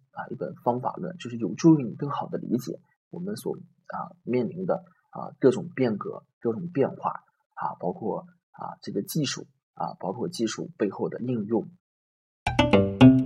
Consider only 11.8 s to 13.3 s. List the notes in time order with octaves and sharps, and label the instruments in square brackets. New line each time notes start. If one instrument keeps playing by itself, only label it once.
[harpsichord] G5
D4
G2
C3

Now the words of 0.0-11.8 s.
啊一本方法论，就是有助于你更好的理解我们所啊面临的啊各种变革、各种变化啊，包括啊这个技术啊，包括技术背后的应用